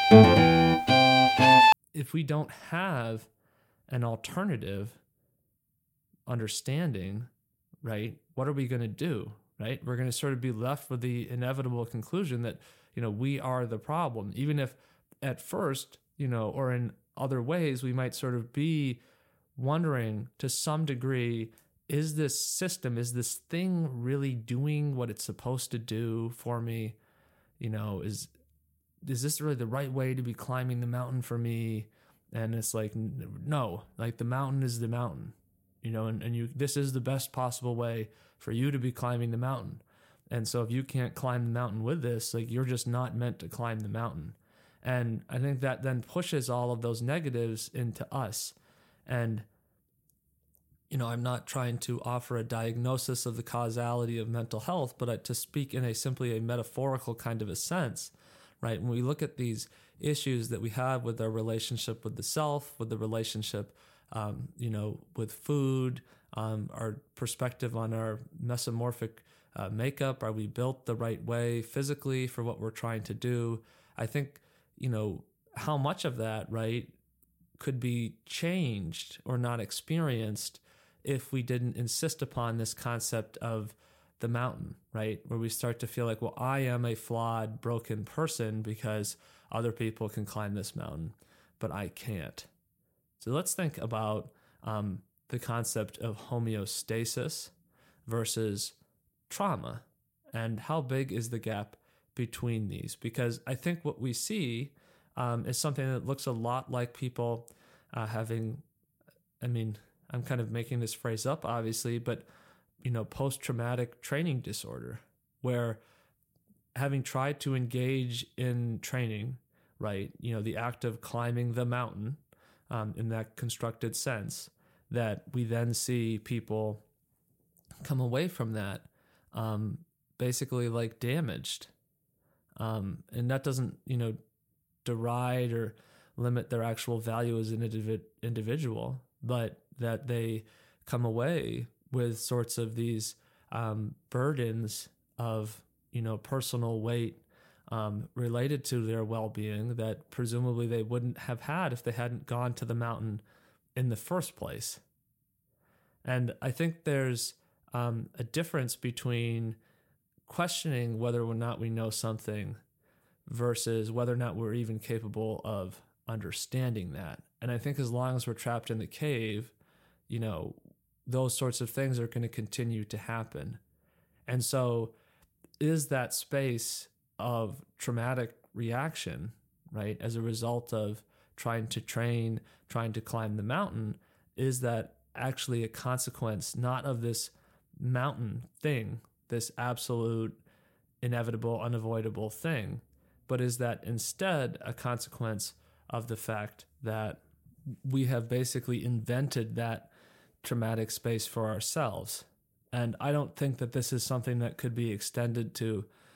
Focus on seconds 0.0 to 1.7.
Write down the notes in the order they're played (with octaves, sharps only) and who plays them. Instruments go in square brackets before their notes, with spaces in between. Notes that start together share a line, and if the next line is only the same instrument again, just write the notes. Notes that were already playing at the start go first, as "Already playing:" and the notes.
Already playing: [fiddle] G5
[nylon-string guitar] A2 A3
F2 F3
E2 E3
[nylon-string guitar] C3 [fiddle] G5
[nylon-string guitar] C3 [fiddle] A5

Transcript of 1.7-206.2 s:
if we don't have an alternative understanding, right? What are we going to do? Right? We're going to sort of be left with the inevitable conclusion that, you know, we are the problem. Even if at first, you know, or in other ways, we might sort of be wondering to some degree is this system, is this thing really doing what it's supposed to do for me? You know, is is this really the right way to be climbing the mountain for me? And it's like, no, like the mountain is the mountain you know, and, and you this is the best possible way for you to be climbing the mountain. And so if you can't climb the mountain with this, like you're just not meant to climb the mountain. And I think that then pushes all of those negatives into us. And you know, I'm not trying to offer a diagnosis of the causality of mental health, but to speak in a simply a metaphorical kind of a sense, right? When we look at these issues that we have with our relationship with the self, with the relationship um, you know, with food, um, our perspective on our mesomorphic uh, makeup. Are we built the right way physically for what we're trying to do? I think, you know, how much of that, right, could be changed or not experienced if we didn't insist upon this concept of the mountain, right? Where we start to feel like, well, I am a flawed, broken person because other people can climb this mountain, but I can't. So let's think about um, the concept of homeostasis versus trauma and how big is the gap between these? Because I think what we see um, is something that looks a lot like people uh, having, I mean, I'm kind of making this phrase up, obviously, but you know, post traumatic training disorder, where having tried to engage in training, right, you know, the act of climbing the mountain, um, in that constructed sense that we then see people come away from that um, basically like damaged. Um, and that doesn't, you know, deride or limit their actual value as an individual, but that they come away with sorts of these um, burdens of, you know, personal weight um, related to their well being that presumably they wouldn't have had if they hadn't gone to the mountain in the first place. And I think there's um, a difference between questioning whether or not we know something versus whether or not we're even capable of understanding that. And I think as long as we're trapped in the cave, you know, those sorts of things are going to continue to happen. And so, is that space of traumatic reaction, right, as a result of trying to train, trying to climb the mountain, is that actually a consequence not of this mountain thing, this absolute, inevitable, unavoidable thing, but is that instead a consequence of the fact that we have basically invented that traumatic space for ourselves. And I don't think that this is something that could be extended to